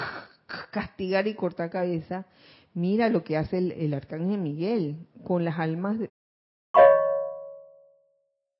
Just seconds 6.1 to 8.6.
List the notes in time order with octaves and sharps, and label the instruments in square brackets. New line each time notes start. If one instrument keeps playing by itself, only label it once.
[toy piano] C#5 D#5 F5 B5 C#6